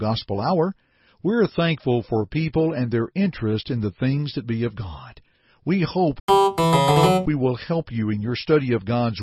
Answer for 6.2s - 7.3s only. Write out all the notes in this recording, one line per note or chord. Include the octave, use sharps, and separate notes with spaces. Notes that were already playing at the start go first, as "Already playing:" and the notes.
G3
E3
C#3
D3
E3
F#3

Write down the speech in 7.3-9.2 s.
we will help you in your study of God's